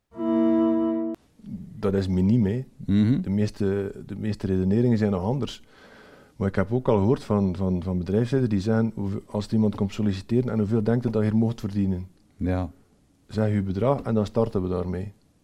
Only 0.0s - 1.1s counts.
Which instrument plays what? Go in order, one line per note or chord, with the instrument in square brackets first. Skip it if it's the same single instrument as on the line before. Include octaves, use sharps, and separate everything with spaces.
[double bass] A#3 E4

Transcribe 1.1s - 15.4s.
dat is miniem. hè. Mhm. De, meeste, de meeste redeneringen zijn nog anders. Maar ik heb ook al gehoord van, van, van bedrijfsleiders die zeggen, hoeveel- als iemand komt solliciteren en hoeveel denkt je dat je hier mocht verdienen? Ja, Zeg je bedrag en dan starten we daarmee.